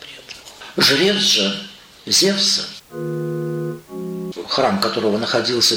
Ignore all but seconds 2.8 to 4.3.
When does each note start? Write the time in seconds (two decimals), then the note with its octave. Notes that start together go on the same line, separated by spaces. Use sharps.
2.91 D#3 A#3 F4 G#4 B4
3.89 F3 G#3 C#4 F#4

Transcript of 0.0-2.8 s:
при этом. Жрец же Зевса,